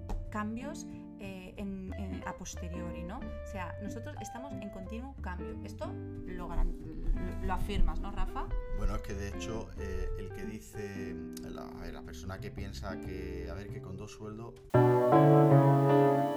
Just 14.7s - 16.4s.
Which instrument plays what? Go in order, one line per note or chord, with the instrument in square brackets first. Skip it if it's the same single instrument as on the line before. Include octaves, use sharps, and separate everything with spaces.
[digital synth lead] B2 [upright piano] D4
[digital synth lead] D3 [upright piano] C#4 E4
[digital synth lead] C#3 [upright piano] C#4
[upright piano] D4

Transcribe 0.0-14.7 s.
cambios eh, en- en- a posteriori, ¿no? O sea, nosotros estamos en continuo cambio. Esto lo, lo afirmas, ¿no, Rafa? Bueno, es que de hecho eh, el que dice, la, la persona que piensa que, a ver, que con dos sueldos